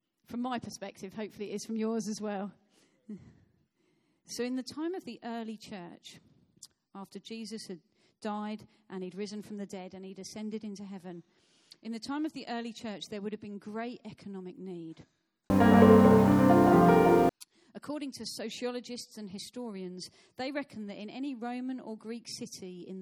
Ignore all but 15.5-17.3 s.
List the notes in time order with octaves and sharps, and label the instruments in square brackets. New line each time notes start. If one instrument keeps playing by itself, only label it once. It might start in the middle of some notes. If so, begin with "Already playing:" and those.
Already playing: [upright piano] G2 G3 [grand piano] C4 D4
[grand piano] A#3
[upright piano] G2 [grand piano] A#3
[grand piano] C4
[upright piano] C3 [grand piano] C4
[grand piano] D4
[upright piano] C4
[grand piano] F4
F4
[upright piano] F3 [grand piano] G4
[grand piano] A#4
F4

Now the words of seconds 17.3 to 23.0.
According to sociologists and historians, they reckon that in any Roman or Greek city in